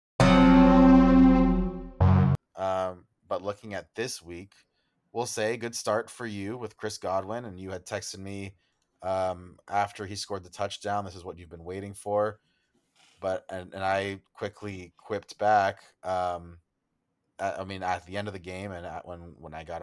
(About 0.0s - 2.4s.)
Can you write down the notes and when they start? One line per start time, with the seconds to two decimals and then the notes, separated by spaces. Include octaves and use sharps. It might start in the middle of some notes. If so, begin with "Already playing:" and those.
0.20 E1 F3 F#3 C4
2.00 F#2 C#3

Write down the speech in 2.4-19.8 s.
Um, but looking at this week, we'll say good start for you with Chris Godwin, and you had texted me um, after he scored the touchdown. This is what you've been waiting for. But and, and I quickly quipped back. Um, at, I mean, at the end of the game, and at, when when I got